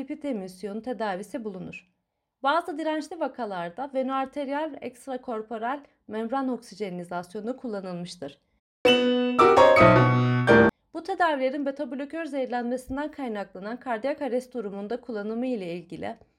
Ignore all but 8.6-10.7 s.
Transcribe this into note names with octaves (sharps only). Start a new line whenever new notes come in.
B3 E7 F#7
F#4 G4 A#4 D6 E6
C5 C#5 D#5 A#5
B1 C5 E5 D#6 C#7
B2
D#1 A2 A#4 D5 G6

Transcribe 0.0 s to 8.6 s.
lipid emisyonu tedavisi bulunur. Bazı dirençli vakalarda venoarteriyel ekstrakorporal membran oksijenizasyonu kullanılmıştır.